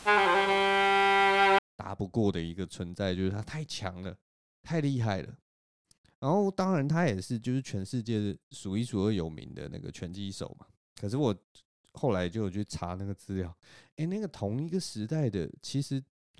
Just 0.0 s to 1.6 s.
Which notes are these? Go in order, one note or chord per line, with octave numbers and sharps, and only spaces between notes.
G#3
G3
F3
G3
G3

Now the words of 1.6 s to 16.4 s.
打不过的一个存在，就是他太强了，太厉害了。然后，当然，他也是就是全世界数一数二有名的那个拳击手嘛。可是我后来就有去查那个资料，哎，那个同一个时代的，其实